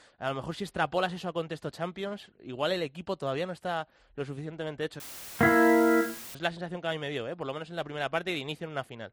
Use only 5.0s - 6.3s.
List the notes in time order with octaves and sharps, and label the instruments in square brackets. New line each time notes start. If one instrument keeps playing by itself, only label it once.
[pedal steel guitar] A#3 E4